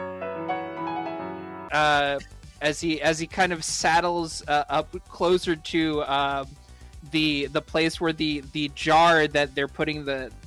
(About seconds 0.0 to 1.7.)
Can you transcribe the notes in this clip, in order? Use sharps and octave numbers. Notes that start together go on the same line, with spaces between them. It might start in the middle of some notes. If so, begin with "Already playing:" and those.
Already playing: F#2 C#5
B4 E5
E3
C#5 F#5
E3 B5
G#5
F#5
E5 G#5
F#2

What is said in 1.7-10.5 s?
Uh, as he as he kind of saddles uh, up closer to uh, the the place where the the jar that they're putting the